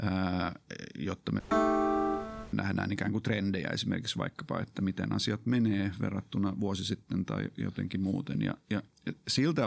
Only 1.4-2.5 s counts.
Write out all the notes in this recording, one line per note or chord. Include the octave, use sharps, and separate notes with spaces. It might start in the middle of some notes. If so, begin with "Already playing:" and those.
A3 D#4 G4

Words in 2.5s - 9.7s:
nähdään ikään kuin trendejä esimerkiksi vaikkapa, että miten asiat menee verrattuna vuosi sitten tai jotenkin muuten. Ja, ja siltä